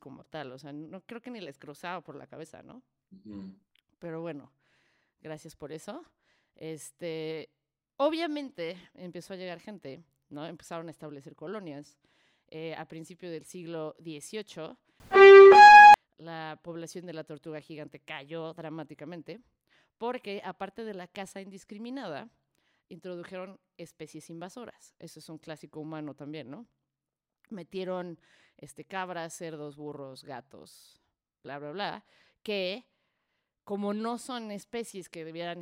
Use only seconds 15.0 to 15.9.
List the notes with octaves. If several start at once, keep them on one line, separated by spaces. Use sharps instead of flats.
G4
G#5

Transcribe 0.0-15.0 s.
como tal, o sea, no creo que ni les cruzaba por la cabeza, ¿no? Ujú. Pero bueno, gracias por eso. Este, obviamente empezó a llegar gente, ¿no? Empezaron a establecer colonias. Eh, a principios del siglo XVIII,